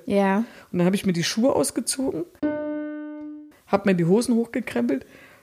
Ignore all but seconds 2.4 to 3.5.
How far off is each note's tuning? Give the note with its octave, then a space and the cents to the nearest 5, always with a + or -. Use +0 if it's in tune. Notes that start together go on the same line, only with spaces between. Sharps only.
D4 +35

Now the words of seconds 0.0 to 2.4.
Ja. Und dann habe ich mir die Schuhe ausgezogen,